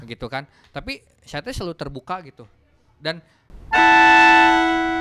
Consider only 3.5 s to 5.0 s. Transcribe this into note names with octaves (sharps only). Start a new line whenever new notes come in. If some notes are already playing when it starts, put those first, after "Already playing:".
E4 F#5 A5